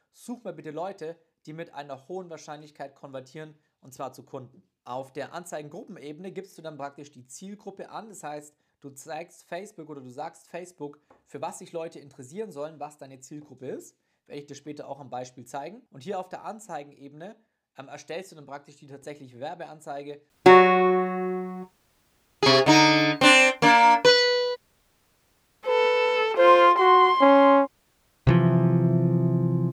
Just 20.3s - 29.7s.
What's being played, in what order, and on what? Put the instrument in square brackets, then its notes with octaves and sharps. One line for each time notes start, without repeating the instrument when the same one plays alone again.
[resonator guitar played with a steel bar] F#3 F#4
[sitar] C3 G#4
D3 D#4
C4 D4
A#3 D4
B4
[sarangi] A4 [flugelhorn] B4
[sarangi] F4 [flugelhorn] C5
[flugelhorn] F#4 [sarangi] C6
[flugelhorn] C#4
[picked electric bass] C3 E3 F3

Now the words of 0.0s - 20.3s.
such mal bitte Leute, die mit einer hohen Wahrscheinlichkeit konvertieren und zwar zu Kunden. Auf der Anzeigengruppenebene gibst du dann praktisch die Zielgruppe an. Das heißt, du zeigst Facebook oder du sagst Facebook, für was sich Leute interessieren sollen, was deine Zielgruppe ist. Werde ich dir später auch am Beispiel zeigen. Und hier auf der Anzeigenebene ähm, erstellst du dann praktisch die tatsächliche Werbeanzeige.